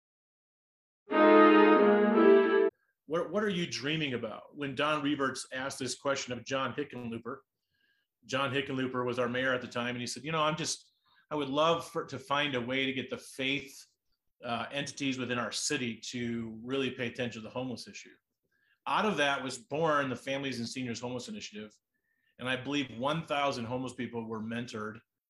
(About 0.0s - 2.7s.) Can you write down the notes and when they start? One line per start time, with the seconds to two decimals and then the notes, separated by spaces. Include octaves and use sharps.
1.11 G#3 D#4 F4 G#4 A4
1.75 G#3 A#3
2.10 E4 G4 A4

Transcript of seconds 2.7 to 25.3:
What, what are you dreaming about? When Don Reverts asked this question of John Hickenlooper, John Hickenlooper was our mayor at the time, and he said, you know, I'm just, I would love for, to find a way to get the faith uh, entities within our city to really pay attention to the homeless issue. Out of that was born the Families and Seniors Homeless Initiative. And I believe 1,000 homeless people were mentored